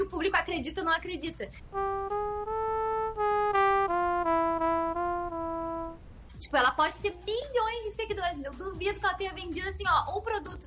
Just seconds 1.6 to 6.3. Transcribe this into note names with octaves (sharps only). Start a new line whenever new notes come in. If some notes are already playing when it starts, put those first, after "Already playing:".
G4
G#4
A4
G#4
G4
F4
E4
E4
F4
E4